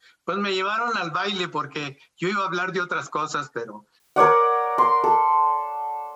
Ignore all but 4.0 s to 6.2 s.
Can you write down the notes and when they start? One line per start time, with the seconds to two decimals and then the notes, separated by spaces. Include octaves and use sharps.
4.16 A#4 C#5 D5 F#5
4.78 C6
5.04 A4